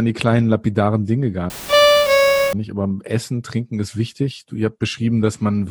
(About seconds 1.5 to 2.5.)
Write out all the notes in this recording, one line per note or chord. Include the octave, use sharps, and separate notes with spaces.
D5
C#5